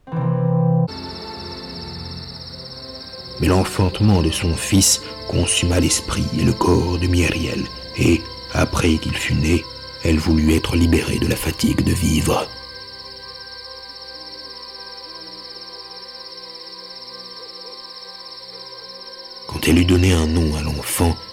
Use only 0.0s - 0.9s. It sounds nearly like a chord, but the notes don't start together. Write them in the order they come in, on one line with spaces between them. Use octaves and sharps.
C4 E3 C3 A#3